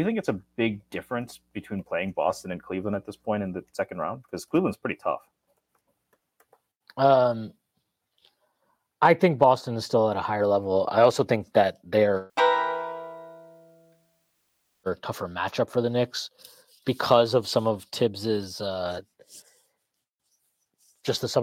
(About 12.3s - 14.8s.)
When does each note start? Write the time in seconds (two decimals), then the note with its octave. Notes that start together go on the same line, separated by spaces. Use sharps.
12.37 E3 G4 A#4 B4